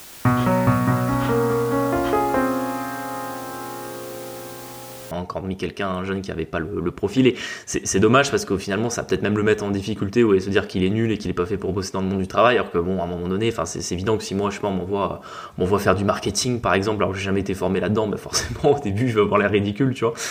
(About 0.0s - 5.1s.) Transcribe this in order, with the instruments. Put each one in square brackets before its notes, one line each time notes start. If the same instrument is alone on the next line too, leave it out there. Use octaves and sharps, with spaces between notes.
[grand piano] B2
F#3
B2
B2
C#4
A#3
A#3
C#4
F4
G#4
C4